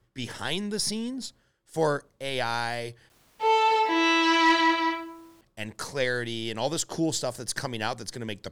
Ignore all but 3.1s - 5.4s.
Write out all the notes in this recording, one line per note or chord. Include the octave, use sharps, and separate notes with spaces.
A4
E4